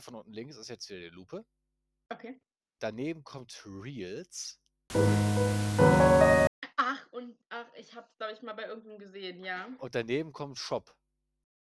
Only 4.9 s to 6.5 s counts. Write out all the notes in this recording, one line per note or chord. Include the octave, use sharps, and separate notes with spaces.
G#2 D#3 G#3 B4
B4
D#2 C#3 F#3 B4
C#5
D#5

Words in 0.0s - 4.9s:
von unten links ist jetzt wieder die Lupe. Okay. Daneben kommt Reels.